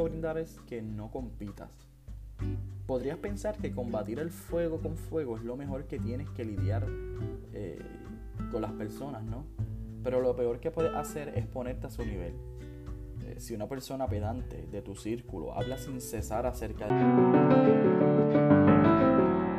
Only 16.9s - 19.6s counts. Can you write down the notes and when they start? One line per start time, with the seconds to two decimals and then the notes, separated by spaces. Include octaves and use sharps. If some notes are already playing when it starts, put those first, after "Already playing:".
Already playing: C3 F#4
17.01 B3
17.17 F#3
17.34 D3
17.50 C4
17.67 A3
17.84 F#3
18.01 D3
18.18 A3
18.35 D3
18.50 G2
18.67 A1
18.84 E4
19.01 C4
19.18 F#3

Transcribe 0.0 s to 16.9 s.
brindar es que no compitas. Podrías pensar que combatir el fuego con fuego es lo mejor que tienes que lidiar eh, con las personas, ¿no? Pero lo peor que puedes hacer es ponerte a su nivel si una persona pedante de tu círculo habla sin cesar acerca